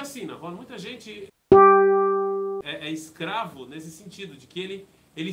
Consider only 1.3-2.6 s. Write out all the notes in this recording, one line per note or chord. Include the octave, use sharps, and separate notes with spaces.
G4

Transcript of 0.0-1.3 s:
é assim, muita gente